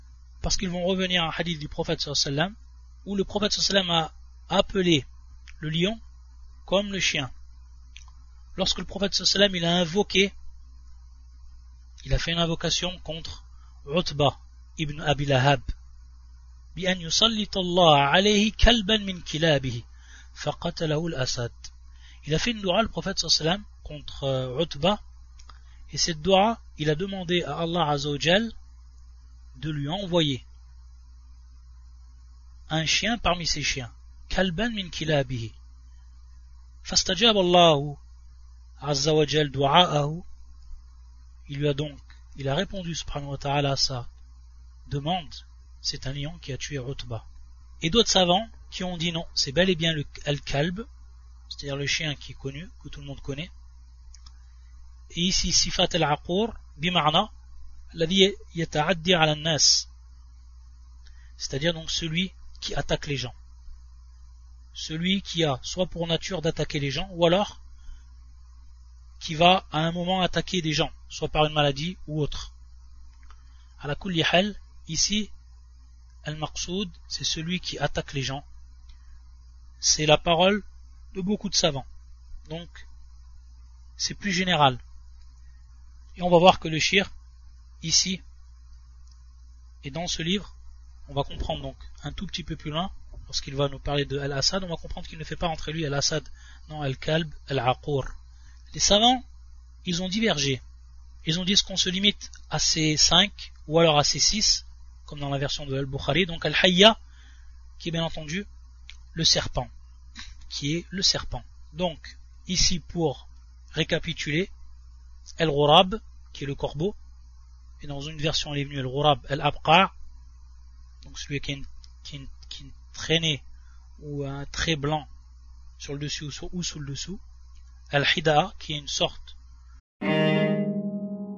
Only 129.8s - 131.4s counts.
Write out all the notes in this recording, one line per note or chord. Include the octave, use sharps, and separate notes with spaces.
D#3 G3
G#3
G#3